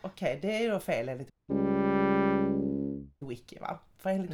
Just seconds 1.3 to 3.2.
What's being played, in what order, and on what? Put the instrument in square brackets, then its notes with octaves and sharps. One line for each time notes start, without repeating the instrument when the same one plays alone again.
[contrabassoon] C#2 [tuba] G3